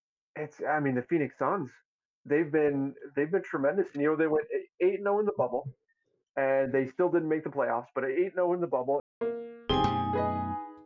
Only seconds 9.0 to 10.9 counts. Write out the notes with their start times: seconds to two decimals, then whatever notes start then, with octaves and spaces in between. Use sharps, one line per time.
9.21 A#3
9.69 F1 E2 G2 C4 D#4 G4 G#4 G#5
9.86 F#2 B2 A3
10.13 G#4 B4 D#5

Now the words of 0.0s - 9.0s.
it's I mean the Phoenix Suns, they've been they've been tremendous. And, you know they went eight and zero oh in the bubble and they still didn't make the playoffs, but 8 0 in the bubble.